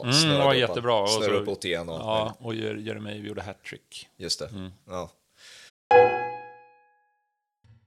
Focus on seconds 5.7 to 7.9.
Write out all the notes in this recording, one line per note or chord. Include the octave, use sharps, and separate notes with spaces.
B4 F#5 G#5